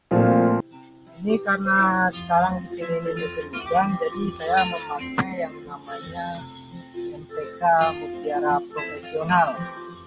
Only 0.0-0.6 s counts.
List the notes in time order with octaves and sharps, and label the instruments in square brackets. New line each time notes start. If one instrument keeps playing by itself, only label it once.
[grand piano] A#2 F3 A3 C4 F4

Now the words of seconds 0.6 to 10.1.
Ini karena sekarang di sini musim hujan, jadi saya memakai yang namanya MPK Mutiara Profesional